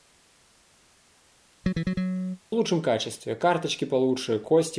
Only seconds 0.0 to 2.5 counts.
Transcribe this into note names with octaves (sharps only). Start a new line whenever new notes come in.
F#3
E3
F#3
F#3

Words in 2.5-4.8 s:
лучшем качестве. Карточки получше, кости